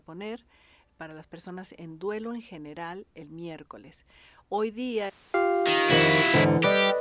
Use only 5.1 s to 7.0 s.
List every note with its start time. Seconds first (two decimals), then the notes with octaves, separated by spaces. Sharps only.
5.34 F4 G4 F5
5.67 D#3
5.89 F2 D#3 E4 F#4
6.34 E2 G#2 D3 E3
6.64 G3 G4 B4 D5 D#5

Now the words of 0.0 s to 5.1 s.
a poner para las personas en duelo en general el miércoles. Hoy día